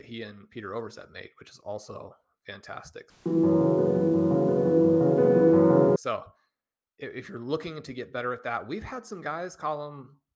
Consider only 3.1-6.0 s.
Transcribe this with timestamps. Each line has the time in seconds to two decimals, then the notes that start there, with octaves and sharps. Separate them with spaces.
3.26 E3
3.43 F#2
3.60 C#3
3.78 B3
3.96 E3
4.13 F#2
4.31 C#3
4.48 B3
4.65 E3
4.83 F#2
5.01 C#3
5.18 B3
5.36 E3
5.53 F#2
5.70 C#3